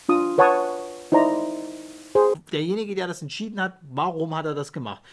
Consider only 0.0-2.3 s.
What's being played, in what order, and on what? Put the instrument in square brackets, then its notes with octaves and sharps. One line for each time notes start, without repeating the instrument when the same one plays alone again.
[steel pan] D4 F4 D#6
B4 C#5 F#5 A5 C#6 D#6
D#4 E4 C5 D5 A#5
G#4 C5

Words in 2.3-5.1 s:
derjenige, der das entschieden hat, warum hat er das gemacht?